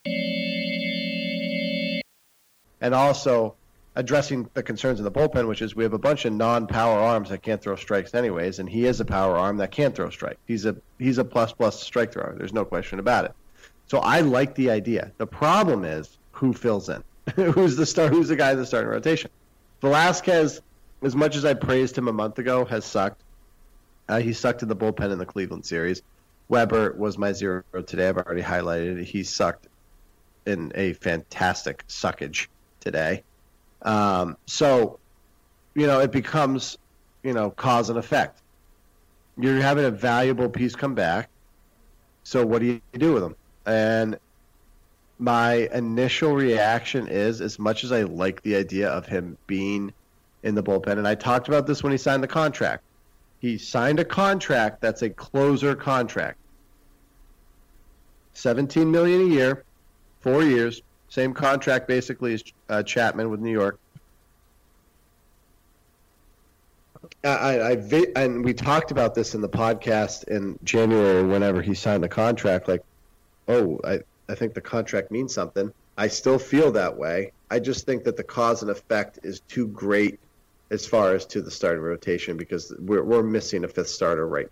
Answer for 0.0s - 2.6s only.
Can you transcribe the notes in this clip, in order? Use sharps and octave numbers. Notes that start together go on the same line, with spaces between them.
F3 F#3 A3 C4 C#5 D5